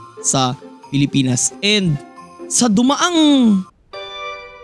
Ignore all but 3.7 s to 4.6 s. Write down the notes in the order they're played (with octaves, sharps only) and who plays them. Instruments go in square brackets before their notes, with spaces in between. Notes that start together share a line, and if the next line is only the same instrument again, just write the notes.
[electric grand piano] G4 D5 [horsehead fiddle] B4 [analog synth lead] D6